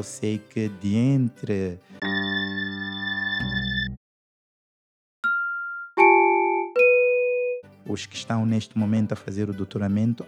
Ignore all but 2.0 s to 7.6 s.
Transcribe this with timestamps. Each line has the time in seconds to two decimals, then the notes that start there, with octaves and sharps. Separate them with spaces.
2.02 G2 A6 A#6
3.40 B1 G3
5.24 F6
5.97 F4 G4 G#5 A5 C#7 D7
6.76 B4 D#7